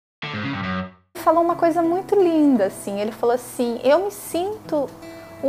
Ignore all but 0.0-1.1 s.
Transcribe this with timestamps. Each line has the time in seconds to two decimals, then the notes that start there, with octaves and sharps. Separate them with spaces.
0.24 D3
0.33 G#2
0.43 C#3
0.53 G2
0.63 F#2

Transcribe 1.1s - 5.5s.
falou uma coisa muito linda, assim. Ele falou assim: Eu me sinto o